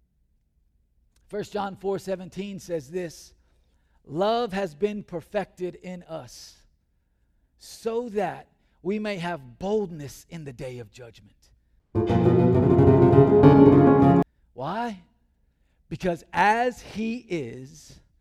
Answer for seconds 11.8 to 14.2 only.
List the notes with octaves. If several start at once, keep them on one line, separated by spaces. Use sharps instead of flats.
A2 F4
A#2 F3
B2 F3
B2 F4
C3 F3
C#3
C3 F4
C#3
C3 G#3
C3 F4
C#3 G#3
G#3
D3 C#4
G#3
C3
C#3 F4
C#4
C#3 F3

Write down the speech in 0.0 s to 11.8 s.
1 John 4 17 says this Love has been perfected in us so that we may have boldness in the day of judgment.